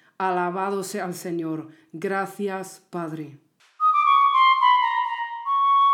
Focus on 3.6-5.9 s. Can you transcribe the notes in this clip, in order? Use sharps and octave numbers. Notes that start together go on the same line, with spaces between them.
D#6
D6
C#6
C6
B5
A#5
A#5
C#6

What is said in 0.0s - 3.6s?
Alabado sea el Señor. Gracias, Padre.